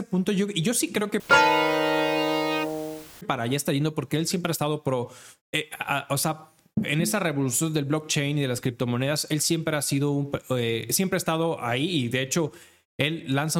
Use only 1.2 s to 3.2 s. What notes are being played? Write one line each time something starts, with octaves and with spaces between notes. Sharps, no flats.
D#3 D#4 B4 C#5 A5 F6